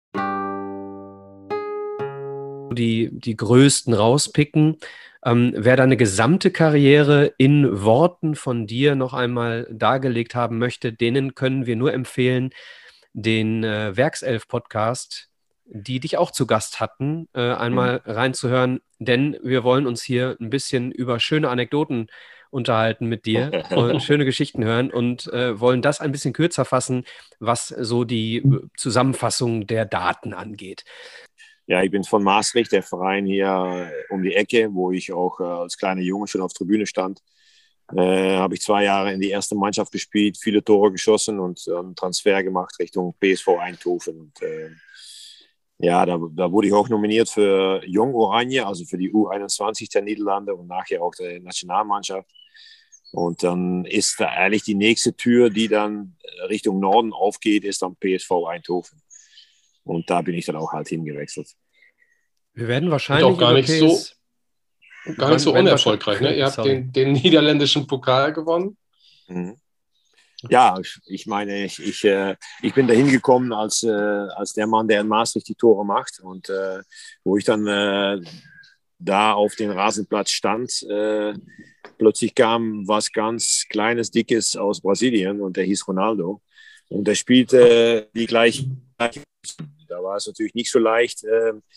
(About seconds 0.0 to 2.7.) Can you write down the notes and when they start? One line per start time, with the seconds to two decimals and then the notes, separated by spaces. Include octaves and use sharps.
0.14 G2 D4 G4
1.50 G#4
1.99 C#3